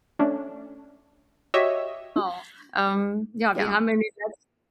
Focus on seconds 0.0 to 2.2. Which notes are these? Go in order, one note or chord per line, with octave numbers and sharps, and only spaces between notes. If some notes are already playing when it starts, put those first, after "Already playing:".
A3 C#4 D4
F#4 G4 C#5 D#5 E5